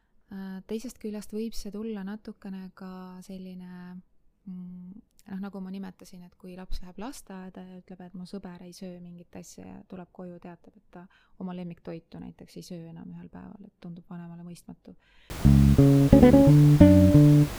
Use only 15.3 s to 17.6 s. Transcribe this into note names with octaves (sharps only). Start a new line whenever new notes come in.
C#2
C#3
D2 C#4
B3
C#4
D3
F#2 D4
D3